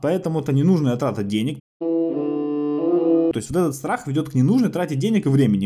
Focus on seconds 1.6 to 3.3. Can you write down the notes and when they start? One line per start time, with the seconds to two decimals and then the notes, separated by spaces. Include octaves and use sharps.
1.81 E3
2.09 C3
2.14 D3
2.79 E3
2.88 F3
2.97 E3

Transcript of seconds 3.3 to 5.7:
То есть вот этот страх ведет к ненужной трате денег и времени.